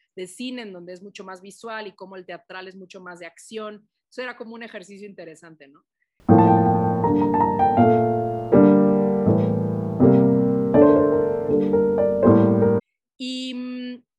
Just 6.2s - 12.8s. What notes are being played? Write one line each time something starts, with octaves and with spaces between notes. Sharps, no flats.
A2 F3 A#3 G5
A5
G5
A5
G5
A5
G5
D3 G3 A#3 A#5
A#5
A5
A#5
G5
A#2 A3 F5
D3 G3 A#3
A2 E3 G3 A#3 E5
C3 G3 A#3
D3 A3 D5
C5
A#4
C5
A#4
D3 G3 A#3 A4
A#4
D5
A2 G3 A#3 C5
A#4